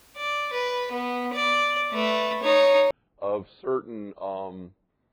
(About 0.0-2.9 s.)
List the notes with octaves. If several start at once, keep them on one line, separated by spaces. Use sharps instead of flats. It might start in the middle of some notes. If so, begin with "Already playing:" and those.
D5
B4
B3
D5
A3 B4
D#4 C#5